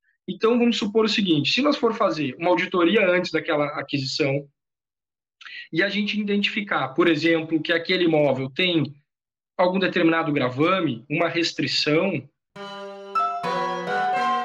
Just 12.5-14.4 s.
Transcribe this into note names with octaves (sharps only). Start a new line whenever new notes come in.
G3
F5 E6
F3 B3 B4 C#5
G3 A3 F#5
A#3 C5